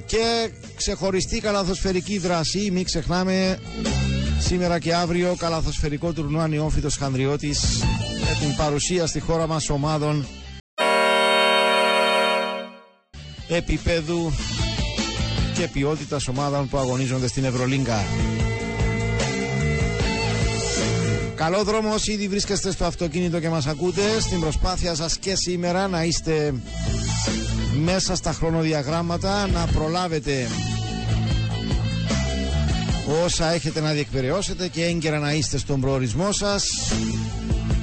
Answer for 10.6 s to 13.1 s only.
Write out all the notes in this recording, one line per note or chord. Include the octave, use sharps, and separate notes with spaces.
G3 A#3 C#5 D#5